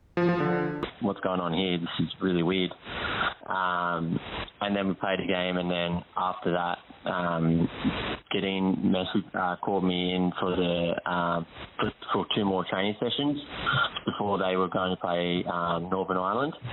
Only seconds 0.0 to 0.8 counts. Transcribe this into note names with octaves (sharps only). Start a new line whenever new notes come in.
F3
F3
D3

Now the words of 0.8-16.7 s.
what's going on here? This is really weird. Um, and then we played a game, and then after that, um, getting message uh, called me in for the um, for, for two more training sessions before they were going to play um, Northern Ireland.